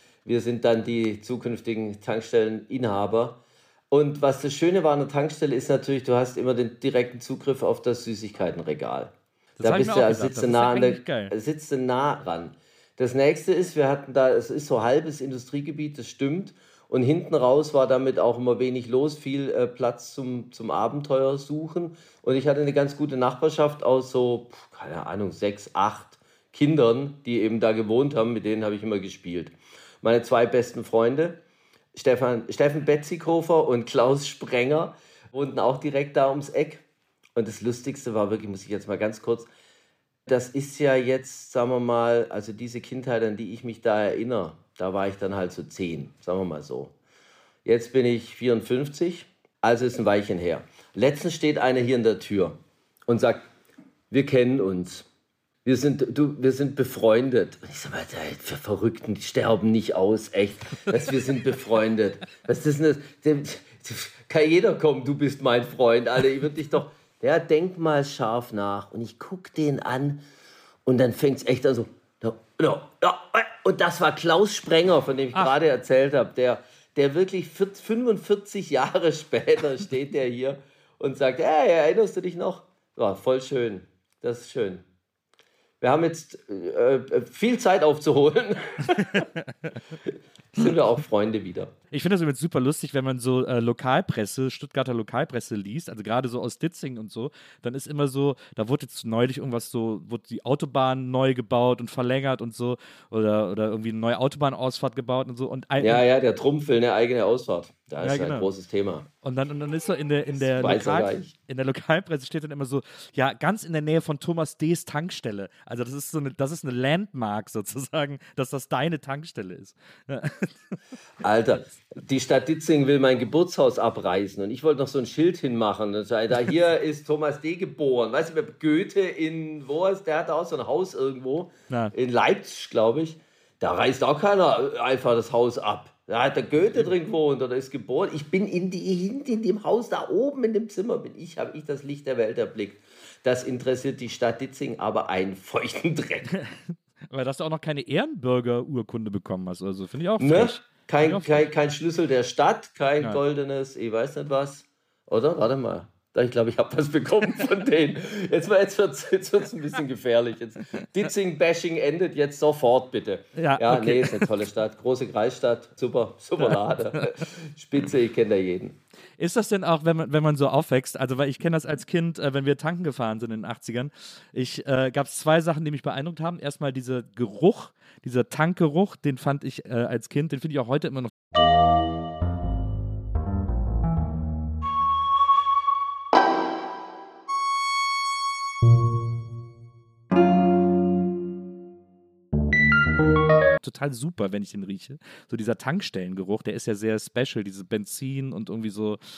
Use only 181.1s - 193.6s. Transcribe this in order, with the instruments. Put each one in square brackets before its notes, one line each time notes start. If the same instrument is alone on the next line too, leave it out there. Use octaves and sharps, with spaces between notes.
[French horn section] E2 [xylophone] D#5 D6 F#7 [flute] F5
[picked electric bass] F2
G#1
D#2
G2
A#1
A1
E3
D#2
[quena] C#6
[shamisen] F#3 E4 G4
[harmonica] C#6
[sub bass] A#2
[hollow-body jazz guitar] F#2 F4
[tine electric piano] D2
B6
F6
D#2
D#3
C#6
D#5
C#5